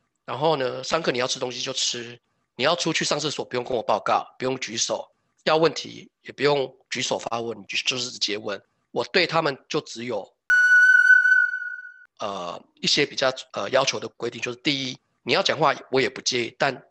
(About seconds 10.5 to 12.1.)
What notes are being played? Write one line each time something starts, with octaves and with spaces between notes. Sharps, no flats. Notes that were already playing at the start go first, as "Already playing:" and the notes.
Already playing: F#6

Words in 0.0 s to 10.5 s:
然后呢，上课你要吃东西就吃，你要出去上厕所不用跟我报告，不用举手，要问题也不用举手发问，你就就是直接问，我对他们就只有。